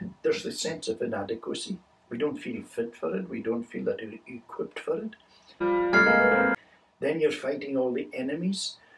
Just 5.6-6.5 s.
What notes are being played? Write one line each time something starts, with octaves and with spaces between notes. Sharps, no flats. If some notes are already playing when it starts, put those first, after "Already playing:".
Already playing: F3 G3
G3 A3 F6 G#6 C7
G#3 A#3
A3 B3
A#3 C4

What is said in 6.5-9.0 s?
Then you're fighting all the enemies,